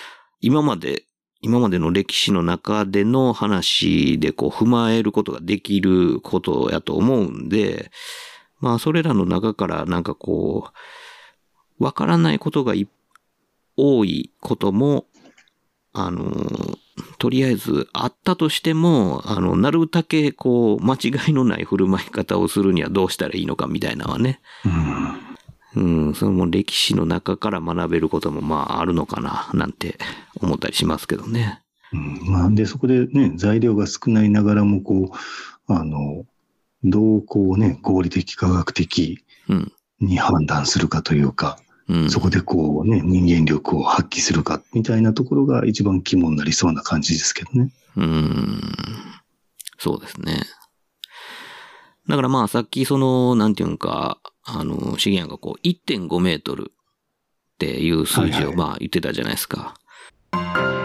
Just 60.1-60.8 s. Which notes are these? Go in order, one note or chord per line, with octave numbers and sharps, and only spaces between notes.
F2 C6
C3 G3 C4 F6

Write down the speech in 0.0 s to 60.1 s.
今まで、今までの歴史の中での話でこう踏まえることができることやと思うんで、まあそれらの中からなんかこう、わからないことが多いことも、あの、とりあえずあったとしても、あの、なるだけこう、間違いのない振る舞い方をするにはどうしたらいいのかみたいなはね。うん。その歴史の中から学べることもまああるのかな、なんて思ったりしますけどね。うん、まあ、で、そこでね、材料が少ないながらも、こう、あの、どうこうね、合理的科学的うん。に判断するかというか、うん。そこでこうね、人間力を発揮するか、みたいなところが一番肝になりそうな感じですけどね。うーん。そうですね。だからまあさっきその、なんていうんか、あの、資源がこう1.5メートルっていう数字をまあ言ってたじゃないですか。